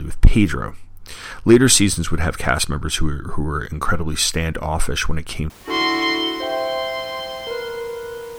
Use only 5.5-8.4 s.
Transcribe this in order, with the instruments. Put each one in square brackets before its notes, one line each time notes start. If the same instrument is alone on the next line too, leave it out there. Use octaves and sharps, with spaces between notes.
[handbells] D4 E4 A4 [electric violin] F#4 C6
[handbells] C5 E5 G5 [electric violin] C6
[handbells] A#4 B4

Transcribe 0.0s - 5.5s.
with Pedro. Later seasons would have cast members who were, who were incredibly standoffish when it came